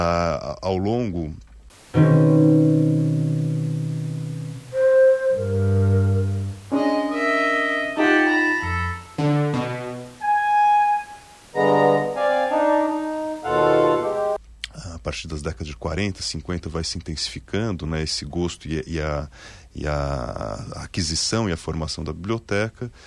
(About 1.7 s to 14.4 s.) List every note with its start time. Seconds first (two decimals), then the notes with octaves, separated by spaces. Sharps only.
1.94 B2 D#3 C4 C#4
4.73 C5
5.34 G2 A#4
6.72 G#3 C#4 D4 D#5
7.10 A#4 D#5 E5
7.97 D#4 F4 G4 F#5 A5
8.28 A#5 B5
8.62 F2 A4
9.18 D3
9.54 B2
10.21 G#5
11.55 G2 D3 G#3 B3 A#5
12.16 C4 D5 F5 G#5
12.50 D4 D#4
12.89 D#4
13.44 D#2 B2 F4 A4 F5 F#5
14.02 G#3 G4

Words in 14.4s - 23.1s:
a partir das décadas de 40, 50 vai se intensificando né, esse gosto e, e, a, e a aquisição e a formação da biblioteca.